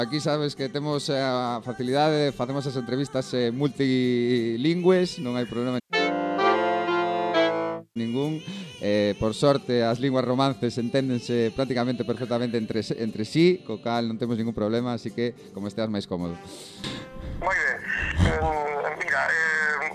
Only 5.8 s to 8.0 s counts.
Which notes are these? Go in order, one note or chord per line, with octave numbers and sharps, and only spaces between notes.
G2 F3 A4
A2 F3 G4
A2 F3 F4
A2 E3 E4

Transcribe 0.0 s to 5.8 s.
Aquí sabes que temos eh, a facilidade facemos as entrevistas eh, multilingües, non hai problema